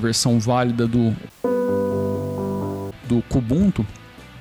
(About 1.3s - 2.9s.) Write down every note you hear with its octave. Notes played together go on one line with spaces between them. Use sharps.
G3 B3
G2
G1
G1
G3
G2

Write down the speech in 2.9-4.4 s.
do Kubuntu,